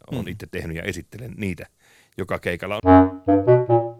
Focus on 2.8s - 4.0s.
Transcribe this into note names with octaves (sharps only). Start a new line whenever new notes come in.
F#2
G2
B2
A#2